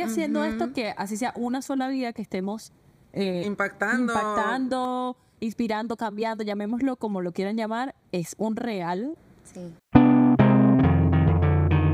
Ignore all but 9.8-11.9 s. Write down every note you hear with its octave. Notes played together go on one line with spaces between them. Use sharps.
C3 B3 D4
C3 G#3 C4
D3
F2 D#3
D#3
F2
D3
D3 D#3